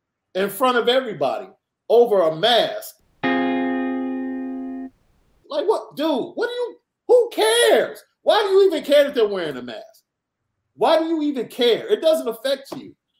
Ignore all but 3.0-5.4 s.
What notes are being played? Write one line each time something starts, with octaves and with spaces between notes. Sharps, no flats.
C4 F4 G#4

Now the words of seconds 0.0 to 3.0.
in front of everybody over a mask.